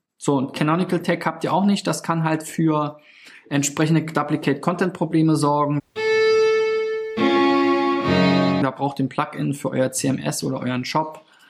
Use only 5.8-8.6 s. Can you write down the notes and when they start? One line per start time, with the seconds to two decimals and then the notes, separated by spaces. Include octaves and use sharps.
5.97 A4
7.16 C#4 F4
8.03 F#2 C#3 D#4